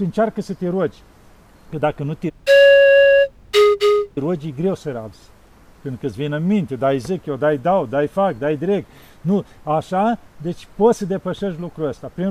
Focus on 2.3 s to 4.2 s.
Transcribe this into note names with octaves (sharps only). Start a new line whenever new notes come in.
C#5
G#4
G#4